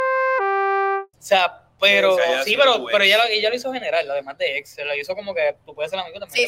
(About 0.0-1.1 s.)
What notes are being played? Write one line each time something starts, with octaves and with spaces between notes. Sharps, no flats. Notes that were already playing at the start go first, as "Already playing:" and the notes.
Already playing: C5
G4